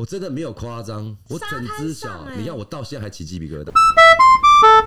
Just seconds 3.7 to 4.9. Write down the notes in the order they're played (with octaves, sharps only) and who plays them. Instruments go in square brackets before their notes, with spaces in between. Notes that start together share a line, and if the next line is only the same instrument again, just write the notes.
[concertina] E6
E5
C6
D6
A4